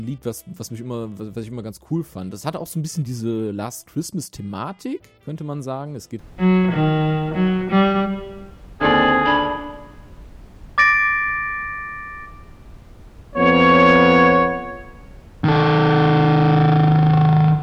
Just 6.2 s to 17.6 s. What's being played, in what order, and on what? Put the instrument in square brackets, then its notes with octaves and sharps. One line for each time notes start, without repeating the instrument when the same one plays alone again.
[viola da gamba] F#3
D#3
F#3
G3
[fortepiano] D#2 D3 [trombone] C4 [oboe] G#4 [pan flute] D5
[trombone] D4 [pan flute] B5
[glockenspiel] D6 A6 A#6 D7
[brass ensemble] F2 B3 C#5
[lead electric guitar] D#3 A4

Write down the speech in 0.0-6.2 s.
Lied, was, was mich immer, was ich immer ganz cool fand. Das hatte auch so ein bisschen diese Last Christmas-Thematik, könnte man sagen. Es geht